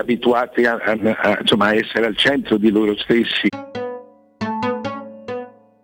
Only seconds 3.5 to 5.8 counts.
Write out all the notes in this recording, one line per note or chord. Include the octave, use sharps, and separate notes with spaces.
C#4
B3
A3
B3
C#4
B3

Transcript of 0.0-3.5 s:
abituati a, a- a- insomma, a essere al centro di loro stessi,